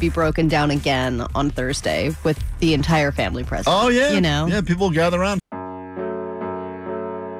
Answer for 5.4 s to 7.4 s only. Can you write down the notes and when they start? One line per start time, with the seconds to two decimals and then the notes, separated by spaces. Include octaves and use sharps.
5.52 F#2
5.96 F#3 A3
6.41 F#2
6.86 F#3 A3